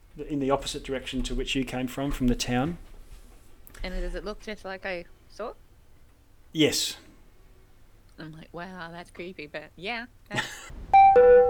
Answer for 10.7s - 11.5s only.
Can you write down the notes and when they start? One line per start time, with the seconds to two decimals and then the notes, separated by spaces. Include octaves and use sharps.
10.94 G5
11.16 B4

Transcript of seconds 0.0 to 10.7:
in the opposite direction to which you came from, from the town. And does it look just like I saw? Yes. I'm like, wow, that's creepy, but yeah, that's